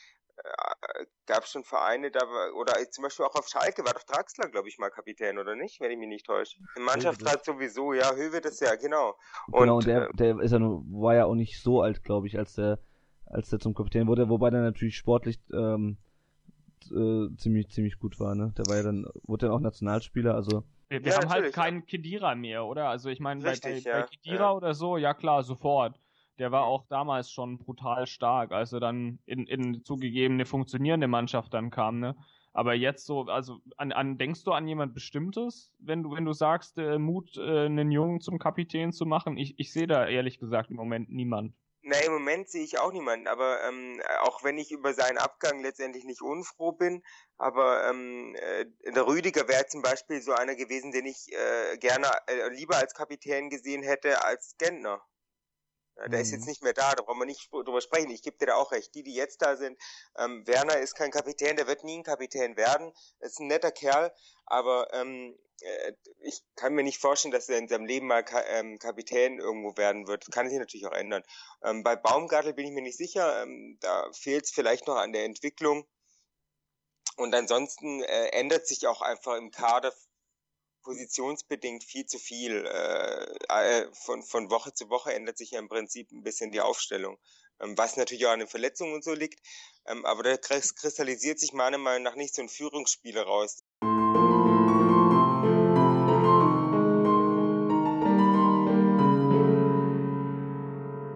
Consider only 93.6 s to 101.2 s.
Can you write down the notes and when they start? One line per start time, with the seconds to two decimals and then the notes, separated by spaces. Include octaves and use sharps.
93.82 A2 C6
93.98 C6
94.14 F3 A#3 C6
94.31 B5
94.46 A2 C6
94.68 C#6
94.79 F3 A#3
94.89 C6
95.11 C3 C6
95.43 F3 A3
95.76 C3 B5
96.08 F3 A3 A#5
96.24 C6
96.40 D#3 C#6
96.73 G#3
97.05 D#3 C6
97.37 G#3
97.69 D#3 A#5
97.85 A5
98.01 G3 A#3 A#5
98.18 B5
98.34 D#3 C6
98.67 G3 A#3
98.98 C#3 B5
99.31 F#3 A3